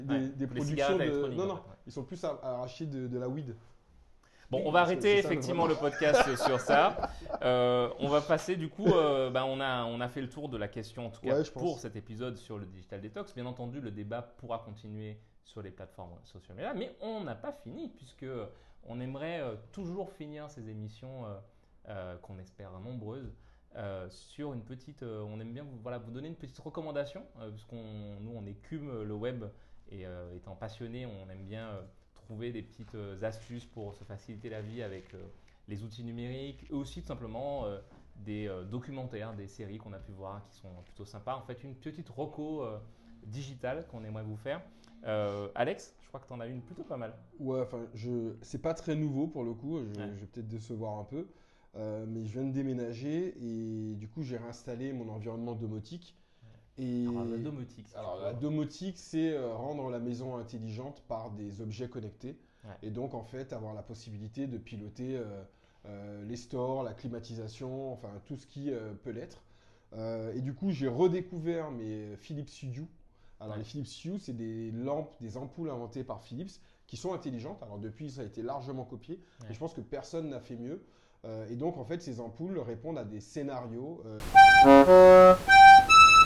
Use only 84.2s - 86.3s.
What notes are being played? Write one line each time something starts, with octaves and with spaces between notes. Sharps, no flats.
G5
C#3
F#3
G5
E6